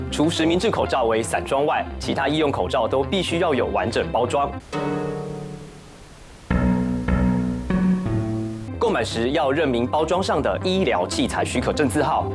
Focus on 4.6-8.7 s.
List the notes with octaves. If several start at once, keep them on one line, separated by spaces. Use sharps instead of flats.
D3 D#3 F#3 G#3 F#4
B1
B1
F#3
A2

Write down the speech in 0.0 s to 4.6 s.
除实名制口罩为散装外，其他医用口罩都必须要有完整包装。